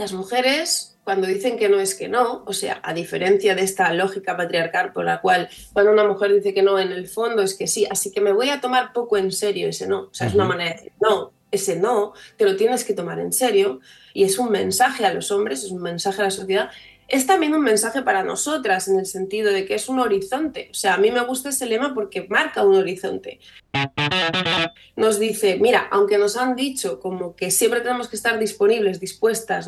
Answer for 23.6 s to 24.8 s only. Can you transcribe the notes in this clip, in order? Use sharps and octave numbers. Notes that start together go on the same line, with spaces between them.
C#3
D3
F#3
E3
F#3
E3
F#3
E3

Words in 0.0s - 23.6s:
las mujeres cuando dicen que no es que no, o sea, a diferencia de esta lógica patriarcal por la cual cuando una mujer dice que no, en el fondo es que sí, así que me voy a tomar poco en serio ese no, o sea, es una manera de decir no, ese no, te lo tienes que tomar en serio y es un mensaje a los hombres, es un mensaje a la sociedad, es también un mensaje para nosotras en el sentido de que es un horizonte, o sea, a mí me gusta ese lema porque marca un horizonte